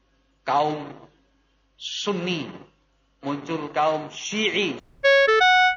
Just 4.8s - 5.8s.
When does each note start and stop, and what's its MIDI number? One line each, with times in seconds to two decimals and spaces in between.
5.05 5.27 73
5.28 5.36 69
5.41 5.70 78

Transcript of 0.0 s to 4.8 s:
kaum Sunni, muncul kaum Syi'i,